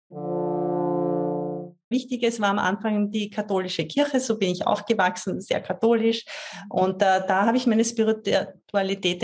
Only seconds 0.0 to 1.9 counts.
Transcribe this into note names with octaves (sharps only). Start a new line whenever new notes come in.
D3 F3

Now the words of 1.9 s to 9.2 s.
wichtig. Es war am Anfang die katholische Kirche, so bin ich aufgewachsen, sehr katholisch. Und äh, da habe ich meine Spiritualität